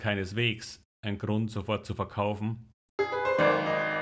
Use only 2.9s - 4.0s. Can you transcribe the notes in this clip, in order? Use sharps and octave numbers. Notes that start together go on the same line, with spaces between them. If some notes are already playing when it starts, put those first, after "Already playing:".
G#4
B4
C5
G#1 G#2 D#3 D5
D#5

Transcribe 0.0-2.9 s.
keineswegs ein Grund, sofort zu verkaufen